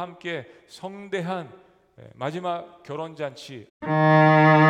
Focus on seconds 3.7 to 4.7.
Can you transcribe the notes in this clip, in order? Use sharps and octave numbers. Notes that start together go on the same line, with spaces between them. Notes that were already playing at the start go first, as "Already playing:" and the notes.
D#3